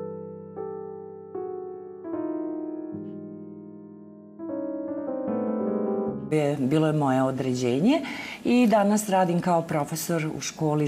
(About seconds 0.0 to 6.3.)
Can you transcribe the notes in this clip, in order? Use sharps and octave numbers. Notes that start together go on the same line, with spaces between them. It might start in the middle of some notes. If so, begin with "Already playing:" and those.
Already playing: G2 E3 G3 A4 B4
G4 A4
F#4 G#4
E4
D#4 F4
G#2 E3 G3
E4
C#4 D#4
D4
D#4
C4 D4
A3 B3
A3 B3
G3
G#3
G3
D#2 C#3 F#3 G#3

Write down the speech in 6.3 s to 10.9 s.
je, bilo je moje određenje i danas radim kao profesor u školi